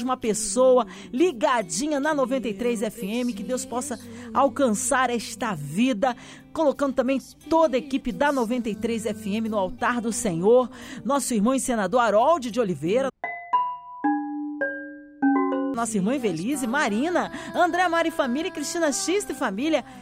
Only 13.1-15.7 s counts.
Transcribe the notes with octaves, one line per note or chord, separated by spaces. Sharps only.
F5
B5
D4
C#5
C#4
F#4
C5